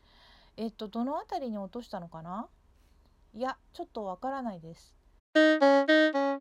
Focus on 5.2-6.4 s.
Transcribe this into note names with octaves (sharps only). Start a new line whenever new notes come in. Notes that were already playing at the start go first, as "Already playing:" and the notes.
D#4
C#4
D#4
C#4